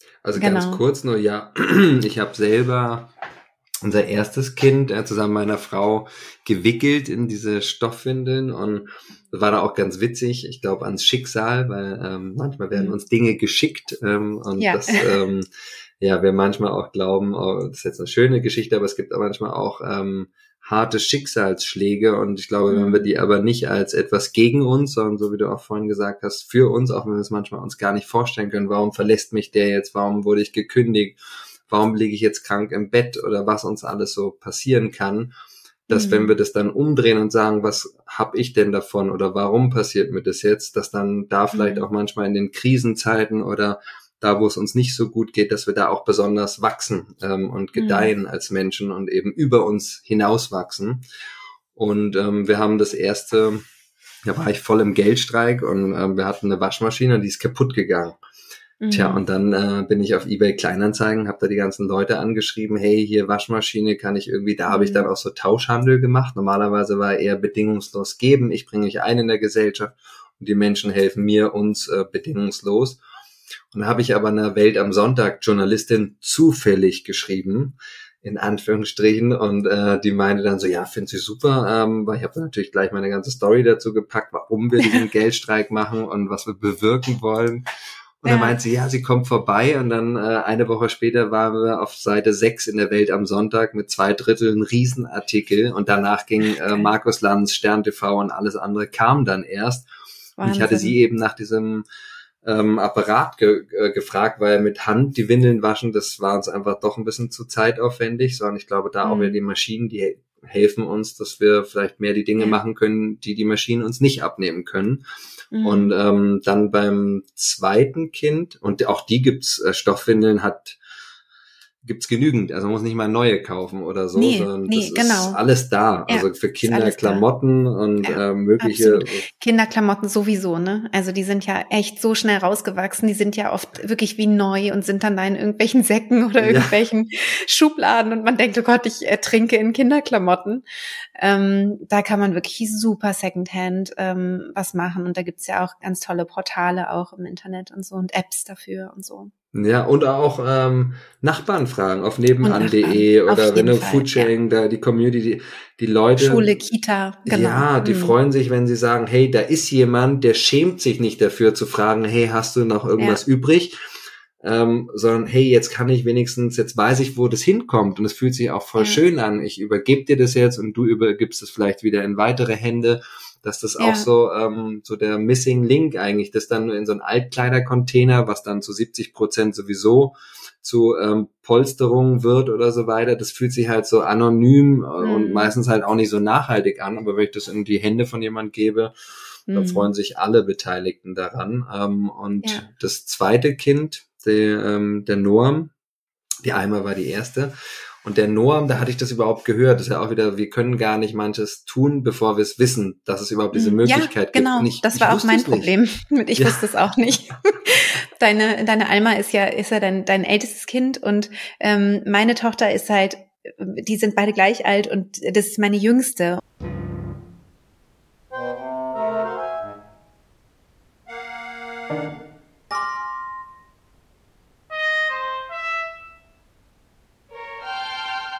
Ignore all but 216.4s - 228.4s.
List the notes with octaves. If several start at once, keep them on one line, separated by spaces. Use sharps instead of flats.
C#2 G2 F3
B2 C5 G5
C3
C3 A3 A#4 E5
F#4 C5 F5
E5 G#5
G#2
A#3 F5 F#5
D3 D#3 D4
G#5 C6 D6 F6 A#6
D#5
C5
E5
A#4 C#5
G5 A5 C6 F6 G6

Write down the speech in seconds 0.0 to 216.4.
Also genau. ganz kurz nur, ja, ich habe selber unser erstes Kind äh, zusammen mit meiner Frau gewickelt in diese Stoffwindeln und war da auch ganz witzig. Ich glaube ans Schicksal, weil ähm, manchmal werden mhm. uns Dinge geschickt ähm, und ja. das ähm, ja wir manchmal auch glauben, oh, das ist jetzt eine schöne Geschichte, aber es gibt auch manchmal auch ähm, harte Schicksalsschläge und ich glaube, wenn wir mhm. die aber nicht als etwas gegen uns, sondern so wie du auch vorhin gesagt hast, für uns, auch wenn wir es manchmal uns gar nicht vorstellen können, warum verlässt mich der jetzt, warum wurde ich gekündigt, warum liege ich jetzt krank im Bett oder was uns alles so passieren kann, dass mhm. wenn wir das dann umdrehen und sagen, was habe ich denn davon oder warum passiert mir das jetzt, dass dann da vielleicht mhm. auch manchmal in den Krisenzeiten oder da, wo es uns nicht so gut geht, dass wir da auch besonders wachsen ähm, und mhm. gedeihen mhm. als Menschen und eben über uns hinauswachsen. Und ähm, wir haben das erste, da war ich voll im Geldstreik und ähm, wir hatten eine Waschmaschine und die ist kaputt gegangen. Tja, mhm. und dann äh, bin ich auf eBay Kleinanzeigen, habe da die ganzen Leute angeschrieben, hey, hier Waschmaschine kann ich irgendwie, da habe ich dann mhm. auch so Tauschhandel gemacht. Normalerweise war eher bedingungslos geben, ich bringe mich ein in der Gesellschaft und die Menschen helfen mir uns äh, bedingungslos. Und da habe ich aber einer Welt am Sonntag Journalistin zufällig geschrieben, in Anführungsstrichen, und äh, die meinte dann so, ja, finde sie super, ähm, weil ich habe natürlich gleich meine ganze Story dazu gepackt, warum wir diesen Geldstreik machen und was wir bewirken wollen. Und ja. dann meint sie, ja, sie kommt vorbei und dann äh, eine Woche später waren wir auf Seite 6 in der Welt am Sonntag mit zwei Dritteln Riesenartikel und danach ging äh, Markus Lanz, Stern TV und alles andere kam dann erst. Wahnsinn. Und ich hatte sie eben nach diesem ähm, Apparat ge äh, gefragt, weil mit Hand die Windeln waschen, das war uns einfach doch ein bisschen zu zeitaufwendig, sondern ich glaube, da mhm. auch wieder die Maschinen, die helfen uns, dass wir vielleicht mehr die Dinge machen können, die die Maschinen uns nicht abnehmen können. Mhm. Und ähm, dann beim zweiten Kind, und auch die gibt's, äh, Stoffwindeln hat gibt's genügend. Also man muss nicht mal neue kaufen oder so, nee, sondern nee, das genau. ist alles da. Ja, also für Kinder Klamotten da. und ja, äh, mögliche. Absolut. Kinderklamotten sowieso, ne? Also die sind ja echt so schnell rausgewachsen. Die sind ja oft wirklich wie neu und sind dann da in irgendwelchen Säcken oder irgendwelchen ja. Schubladen und man denkt, oh Gott, ich ertrinke in Kinderklamotten. Ähm, da kann man wirklich super Secondhand ähm, was machen und da gibt's ja auch ganz tolle Portale auch im Internet und so und Apps dafür und so. Ja, und auch ähm, Nachbarn fragen auf nebenan.de oder wenn du Foodsharing, ja. da die Community, die, die Leute. Schule, Kita, genau. Ja, die mhm. freuen sich, wenn sie sagen, hey, da ist jemand, der schämt sich nicht dafür zu fragen, hey, hast du noch irgendwas ja. übrig? Ähm, sondern hey, jetzt kann ich wenigstens, jetzt weiß ich, wo das hinkommt und es fühlt sich auch voll ja. schön an. Ich übergebe dir das jetzt und du übergibst es vielleicht wieder in weitere Hände dass das ja. auch so, ähm, so der Missing Link eigentlich, das dann in so ein Altkleidercontainer, was dann zu 70 Prozent sowieso zu ähm, Polsterung wird oder so weiter, das fühlt sich halt so anonym mhm. und meistens halt auch nicht so nachhaltig an, aber wenn ich das in die Hände von jemand gebe, mhm. dann freuen sich alle Beteiligten daran. Ähm, und ja. das zweite Kind, der, ähm, der Norm, die Eimer war die erste. Und der Noam, da hatte ich das überhaupt gehört. Das ist ja auch wieder, wir können gar nicht manches tun, bevor wir es wissen, dass es überhaupt diese Möglichkeit ja, genau. gibt. Genau, das war auch mein Problem. Ich ja. wusste es auch nicht. deine, deine Alma ist ja, ist ja dein, dein ältestes Kind und ähm, meine Tochter ist halt die sind beide gleich alt und das ist meine jüngste.